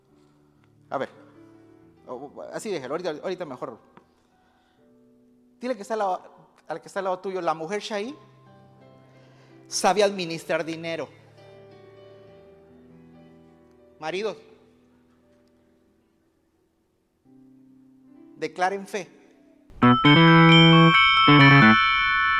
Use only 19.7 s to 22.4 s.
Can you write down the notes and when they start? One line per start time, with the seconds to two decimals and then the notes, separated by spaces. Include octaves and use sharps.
19.83 B2 E6
20.05 D3 G6 C#7 G7
20.16 E3
20.28 G6
20.49 D7 G7
20.73 C#6
20.94 E6 G6 C#7 F#7
21.17 E6
21.28 D3
21.39 C#3 A6 D7 F#7
21.51 C#3
21.62 A2 F#6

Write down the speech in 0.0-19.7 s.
A ver, así déjelo, ahorita, ahorita mejor. Dile que está al, que está al lado tuyo, la mujer Shail sabe administrar dinero. Maridos, declaren fe.